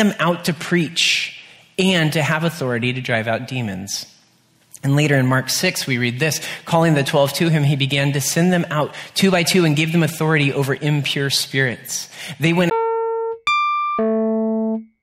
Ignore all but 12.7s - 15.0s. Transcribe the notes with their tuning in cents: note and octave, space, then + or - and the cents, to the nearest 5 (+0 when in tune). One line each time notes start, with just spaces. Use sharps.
A#4 -45
D6 +15
A3 +10